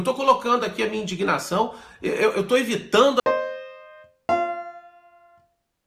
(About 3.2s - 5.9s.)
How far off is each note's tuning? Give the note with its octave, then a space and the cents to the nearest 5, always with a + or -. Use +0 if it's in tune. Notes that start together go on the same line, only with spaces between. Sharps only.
C5 +0 D#5 -20
F4 +0 F5 -30